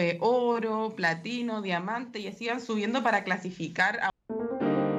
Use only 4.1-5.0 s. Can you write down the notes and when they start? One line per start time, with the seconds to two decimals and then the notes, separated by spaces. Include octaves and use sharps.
4.29 A3
4.39 A#3
4.50 C4
4.60 D3 G3 A#3 D4 D#4
4.75 C4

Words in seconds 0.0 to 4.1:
eh, oro, platino, diamante, y así van subiendo para clasificar a